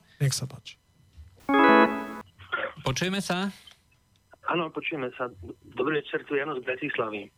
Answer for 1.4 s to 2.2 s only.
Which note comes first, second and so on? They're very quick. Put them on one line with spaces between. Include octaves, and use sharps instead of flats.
C#4 G#4 E4 B4 A3